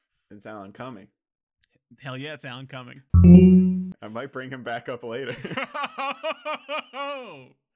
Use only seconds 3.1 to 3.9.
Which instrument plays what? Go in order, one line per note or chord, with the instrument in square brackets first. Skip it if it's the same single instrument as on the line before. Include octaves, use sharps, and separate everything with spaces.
[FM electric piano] F2
F3
F#3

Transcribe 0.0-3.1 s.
It's Alan Cumming. Hell yeah, it's Alan Cumming.